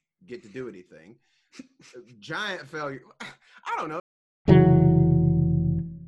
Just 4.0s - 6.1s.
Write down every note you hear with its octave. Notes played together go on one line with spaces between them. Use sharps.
F1 C#3 E3 F#3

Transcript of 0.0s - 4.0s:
get to do anything. Giant failure. I don't know.